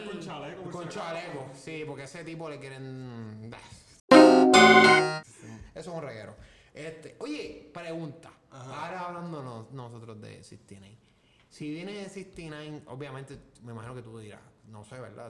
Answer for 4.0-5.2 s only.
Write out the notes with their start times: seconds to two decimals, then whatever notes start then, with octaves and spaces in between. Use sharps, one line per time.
4.11 C3 F3 C4 D#4 F#4
4.54 A1 D5 F#5 C6 D#6
4.84 D#3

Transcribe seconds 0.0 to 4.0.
con chaleco, con si chaleco, sí, porque ese tipo le quieren,